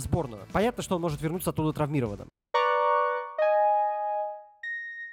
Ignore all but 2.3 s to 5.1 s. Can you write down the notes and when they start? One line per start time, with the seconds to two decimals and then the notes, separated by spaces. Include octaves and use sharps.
2.54 B4 D5 A#5 C#6 D6 F#6
3.38 D#5 G#5
4.63 A#6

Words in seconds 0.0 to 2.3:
сборную. Понятно, что он может вернуться оттуда травмированным.